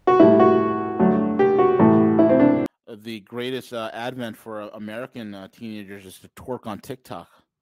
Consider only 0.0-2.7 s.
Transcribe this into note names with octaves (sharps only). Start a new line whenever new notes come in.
F#4
A2 G3 E4
F#4
G2 D3 F#3 A3
G4
F#4
A2 E3 G3
E4
C4
D4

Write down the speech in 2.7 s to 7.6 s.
the greatest uh, advent for uh, American uh, teenagers is to twerk on TikTok.